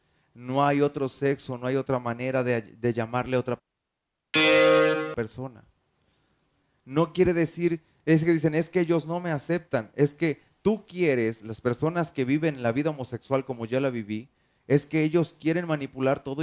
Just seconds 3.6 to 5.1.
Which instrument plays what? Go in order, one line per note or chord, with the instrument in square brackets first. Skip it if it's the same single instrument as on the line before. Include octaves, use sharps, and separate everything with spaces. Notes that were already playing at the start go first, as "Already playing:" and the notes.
[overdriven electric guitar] D#3 [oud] C4 G#4 B4